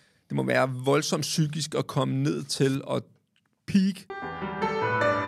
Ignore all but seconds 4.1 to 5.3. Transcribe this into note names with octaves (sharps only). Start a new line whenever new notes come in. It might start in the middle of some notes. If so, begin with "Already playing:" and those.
Already playing: G4
E2
G3
G3 A4
A2 B4
G2 D5